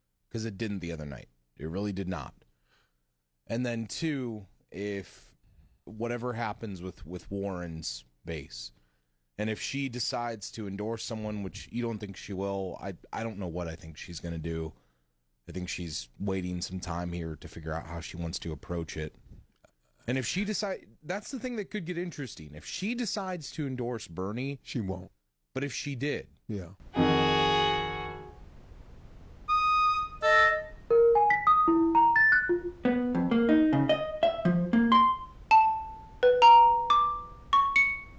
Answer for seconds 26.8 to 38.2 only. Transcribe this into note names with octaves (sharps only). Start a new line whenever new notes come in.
F2 D#3 F#4 G#4
D#6
A4 D#5
A#4
G#5
B6
D#6
E4
A#5
A6
F#6
F4
B3
F2
A#3
D#4
C#3
D#5
E5
F3
A#3
C6
A5
B4
A#5
D6
C#6
C#7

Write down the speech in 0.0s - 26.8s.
because it didn't the other night. It really did not. And then two, if whatever happens with with Warren's base, and if she decides to endorse someone, which you don't think she will, I I don't know what I think she's going to do. I think she's waiting some time here to figure out how she wants to approach it. And if she decide, that's the thing that could get interesting. If she decides to endorse Bernie, She won't. but if she did, Yeah.